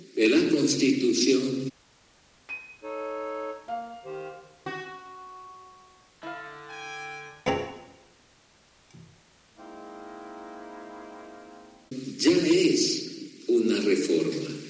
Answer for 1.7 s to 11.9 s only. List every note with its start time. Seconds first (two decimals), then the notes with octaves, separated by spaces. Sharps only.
2.49 D#7
2.83 D#4 A4 C#5
3.68 A#3 F5
4.05 D#3 G4 C5
4.66 F#4
6.23 D3 E4 F5
6.69 G5 G#5
7.46 C#2 F#2 B2 C4 C#5 A#5
9.57 G#3 A#3 C4 D#4 E4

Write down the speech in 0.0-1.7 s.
de la Constitución